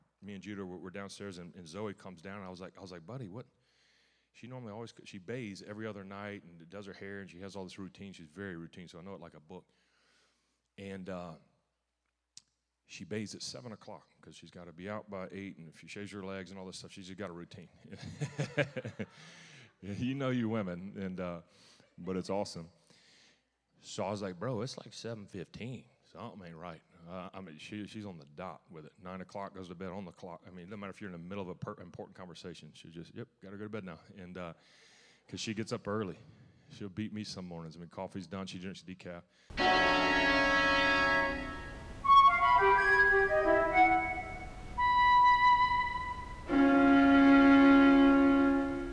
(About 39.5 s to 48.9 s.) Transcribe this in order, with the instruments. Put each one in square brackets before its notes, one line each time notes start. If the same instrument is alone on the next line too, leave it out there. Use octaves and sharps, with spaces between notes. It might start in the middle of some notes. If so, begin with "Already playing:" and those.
[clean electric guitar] F2 D4 F#4 [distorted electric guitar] C#4 [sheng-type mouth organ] C#5 E5 A#5
[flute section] C#6
F5
B5
G4
G#6
G4
D#5
E4
F#5
[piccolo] B5
[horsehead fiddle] C#4 F4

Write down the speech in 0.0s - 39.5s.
me and Judah were, were downstairs, and, and, Zoe comes down. And I was like, I was like, buddy, what? She normally always she bathes every other night and does her hair, and she has all this routine. She's very routine, so I know it like a book. And uh, she bathes at seven o'clock because she's got to be out by eight, and if she shaves her legs and all this stuff, she's got a routine. you know, you women, and uh, but it's awesome. So I was like, bro, it's like seven fifteen. Something ain't right. Uh, I mean, she, she's on the dot with it. Nine o'clock goes to bed on the clock. I mean, no matter if you're in the middle of an per- important conversation, she just, yep, got to go to bed now. And because uh, she gets up early, she'll beat me some mornings. I mean, coffee's done. She drinks decaf.